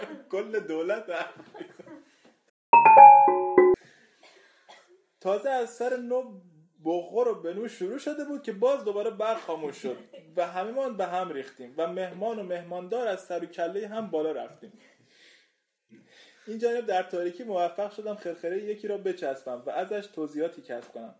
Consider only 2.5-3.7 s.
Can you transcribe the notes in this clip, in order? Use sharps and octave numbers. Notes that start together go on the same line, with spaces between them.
A#5
A5
C#5 G#5
F#4
F#4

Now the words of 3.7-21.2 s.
تازه از سر نو بخور و بنو شروع شده بود که باز دوباره برق خاموش شد و همهمان به هم ریختیم و مهمان و مهماندار از سر و کله هم بالا رفتیم. این جانب در تاریکی موفق شدم خرخره یکی را بچسبم و ازش توضیحاتی کسب کنم.